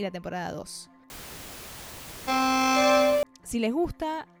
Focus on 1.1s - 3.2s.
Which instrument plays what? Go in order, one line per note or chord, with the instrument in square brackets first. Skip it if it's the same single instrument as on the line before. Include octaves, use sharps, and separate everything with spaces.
[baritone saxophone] C4
[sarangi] D5